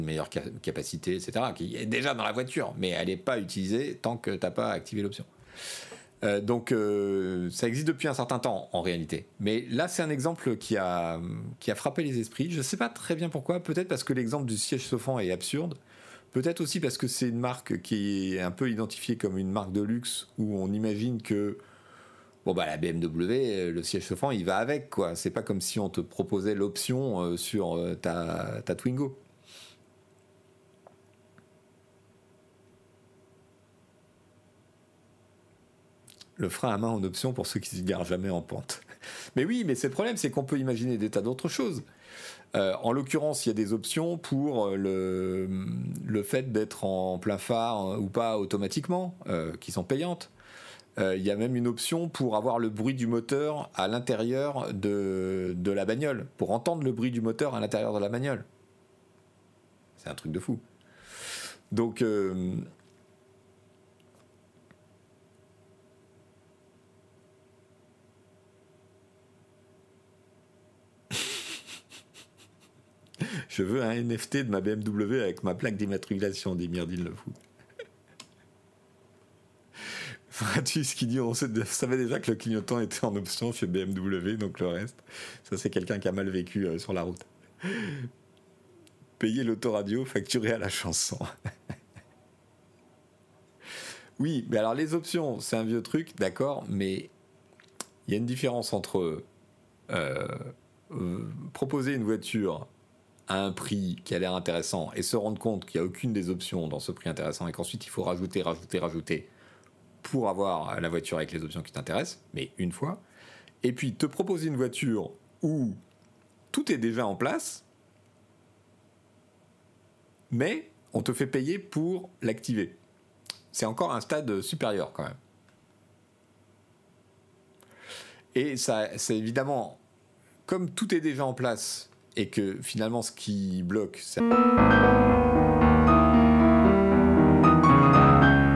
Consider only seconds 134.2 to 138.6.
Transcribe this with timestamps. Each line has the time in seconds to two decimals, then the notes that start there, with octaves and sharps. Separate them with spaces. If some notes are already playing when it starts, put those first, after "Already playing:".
Already playing: A#3
134.31 B3 E6
134.57 G#1
134.70 G6
134.83 B3
135.09 D#2
135.35 D#3
135.61 D#2
135.87 E4 D#6
136.14 A#3
136.39 E4
136.65 G3
136.91 E2
137.17 D#3
137.43 E3 D#6
137.63 C#6
137.69 C#3
137.83 D#6
137.93 C#2 D#6
138.01 E6
138.21 C#4 G6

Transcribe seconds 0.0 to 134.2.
de meilleure capacité, etc., qui est déjà dans la voiture, mais elle n'est pas utilisée tant que tu n'as pas activé l'option. Euh, donc euh, ça existe depuis un certain temps en réalité. Mais là c'est un exemple qui a, qui a frappé les esprits. Je ne sais pas très bien pourquoi, peut-être parce que l'exemple du siège chauffant est absurde, peut-être aussi parce que c'est une marque qui est un peu identifiée comme une marque de luxe où on imagine que Bon bah la BMW, euh, le siège chauffant, il va avec quoi. C'est pas comme si on te proposait l'option euh, sur euh, ta, ta Twingo. Le frein à main en option pour ceux qui se garent jamais en pente. Mais oui, mais c'est le problème, c'est qu'on peut imaginer des tas d'autres choses. en l'occurrence, il y a des options pour le, le fait d'être en plein phare ou pas automatiquement, qui sont payantes. Euh, il y a même une option pour avoir le bruit du moteur à l'intérieur de, la bagnole, pour entendre le bruit du moteur à l'intérieur de la bagnole. C'est un truc de fou. Donc, euh, Je veux un NFT de ma BMW avec ma plaque d'immatriculation, dit Myrdine le fou. Stratus qui dit? On savait déjà que le clignotant était en option chez BMW, donc le reste, ça c'est quelqu'un qui a mal vécu euh, sur la route. Payer l'autoradio facturé à la chanson. oui, mais alors les options, c'est un vieux truc, d'accord, mais il y a une différence entre euh, euh, proposer une voiture à un prix qui a l'air intéressant et se rendre compte qu'il n'y a aucune des options dans ce prix intéressant et qu'ensuite il faut rajouter, rajouter, rajouter pour avoir la voiture avec les options qui t'intéressent, mais une fois. Et puis te proposer une voiture où tout est déjà en place, mais on te fait payer pour l'activer. C'est encore un stade supérieur quand même. Et ça, c'est évidemment, comme tout est déjà en place et que finalement ce qui bloque, c'est